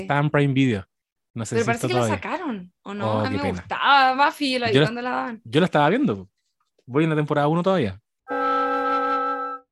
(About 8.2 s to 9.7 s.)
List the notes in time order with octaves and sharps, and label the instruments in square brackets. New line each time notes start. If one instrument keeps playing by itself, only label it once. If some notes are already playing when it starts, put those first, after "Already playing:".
[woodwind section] C#4 B4 G5 E6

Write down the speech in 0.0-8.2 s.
Estaba en Prime Video. No sé pero parece que la sacaron, ¿o no? Oh, a mí me gustaba Buffy, la, yo, la, la daban. Yo la estaba viendo. Voy en la temporada 1 todavía,